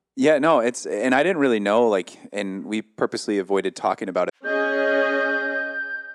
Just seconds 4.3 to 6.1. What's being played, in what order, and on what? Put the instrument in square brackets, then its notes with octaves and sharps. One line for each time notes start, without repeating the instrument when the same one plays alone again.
[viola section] C#4 G#4 D#5 [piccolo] G6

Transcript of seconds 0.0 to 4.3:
Yeah, no, it's and I didn't really know like, and we purposely avoided talking about